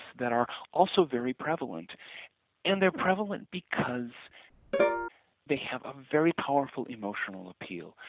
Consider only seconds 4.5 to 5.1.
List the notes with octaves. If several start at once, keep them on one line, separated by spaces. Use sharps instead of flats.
C#5
F4 A#4 D5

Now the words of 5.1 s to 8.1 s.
they have a very powerful emotional appeal.